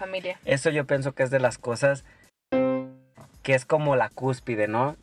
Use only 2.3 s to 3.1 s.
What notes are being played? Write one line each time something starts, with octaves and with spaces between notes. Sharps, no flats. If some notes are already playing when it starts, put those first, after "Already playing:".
C3 C4 C5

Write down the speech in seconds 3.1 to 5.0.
que es como la cúspide, ¿no?